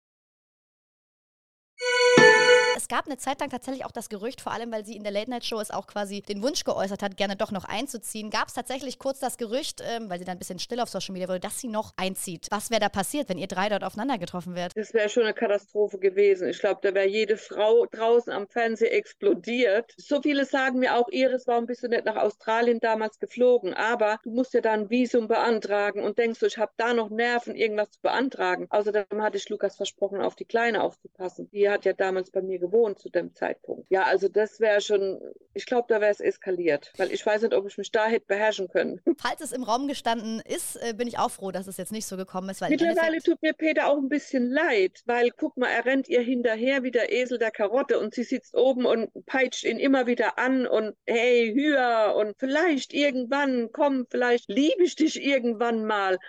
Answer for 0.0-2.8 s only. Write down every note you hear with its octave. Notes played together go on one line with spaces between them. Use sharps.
B4 F#6 C#7
A4